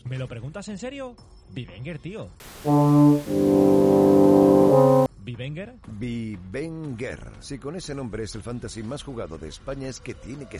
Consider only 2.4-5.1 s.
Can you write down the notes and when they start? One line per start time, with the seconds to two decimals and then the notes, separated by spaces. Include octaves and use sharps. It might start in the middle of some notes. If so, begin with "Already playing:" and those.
2.65 D3
3.25 E2 G2 D3 C4
4.68 C#3 C4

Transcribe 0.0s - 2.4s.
¿Me lo preguntas en serio? Vivenger, tío.